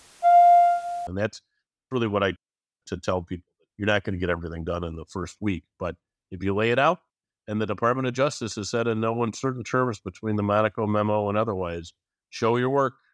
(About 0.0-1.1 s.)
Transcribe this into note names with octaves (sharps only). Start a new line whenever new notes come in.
F5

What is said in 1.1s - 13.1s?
And that's really what I to tell people. You're not going to get everything done in the first week, but if you lay it out, and the Department of Justice has said in no uncertain terms between the Monaco memo and otherwise, show your work.